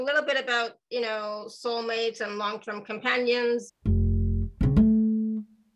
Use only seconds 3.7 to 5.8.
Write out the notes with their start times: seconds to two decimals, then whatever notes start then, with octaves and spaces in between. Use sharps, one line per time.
3.86 F1
4.61 C#3 C4
4.77 A3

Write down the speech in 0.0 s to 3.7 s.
little bit about, you know, soulmates and long-term companions,